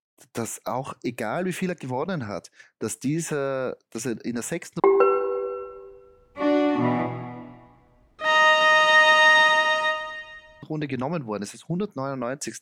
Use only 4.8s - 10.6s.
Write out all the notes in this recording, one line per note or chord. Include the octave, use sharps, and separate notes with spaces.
G4
B4
D4 F#4
B2 E3
D#5 A#5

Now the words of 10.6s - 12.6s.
Runde genommen worden ist, das 199.